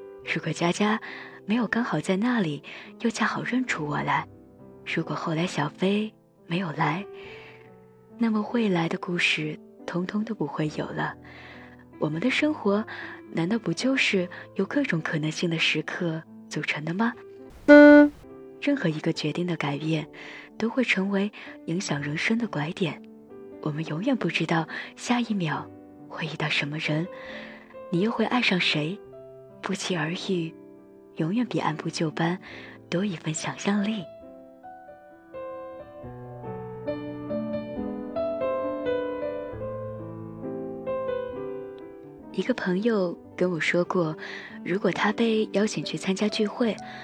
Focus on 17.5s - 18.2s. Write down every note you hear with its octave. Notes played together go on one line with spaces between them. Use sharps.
D4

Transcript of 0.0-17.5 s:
如果佳佳没有刚好在那里，又恰好认出我来，如果后来小飞没有来，那么未来的故事通通都不会有了。我们的生活，难道不就是由各种可能性的时刻组成的吗？